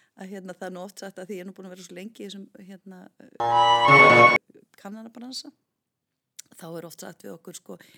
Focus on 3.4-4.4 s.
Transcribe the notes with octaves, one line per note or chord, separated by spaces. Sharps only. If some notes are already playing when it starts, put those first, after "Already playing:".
Already playing: A#2
B5
C#3 C#6
B2
A#2